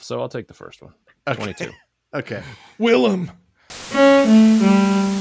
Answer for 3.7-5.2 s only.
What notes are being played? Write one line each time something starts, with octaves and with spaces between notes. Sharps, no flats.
C#4
A3
G3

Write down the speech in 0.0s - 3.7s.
So I'll take the first one. 22. okay. Willem,